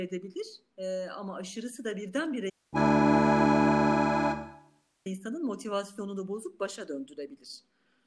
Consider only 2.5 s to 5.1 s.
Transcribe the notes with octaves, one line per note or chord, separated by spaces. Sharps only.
D2 D4 E4 G#5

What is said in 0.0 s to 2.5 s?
edebilir e, ama aşırısı da birdenbire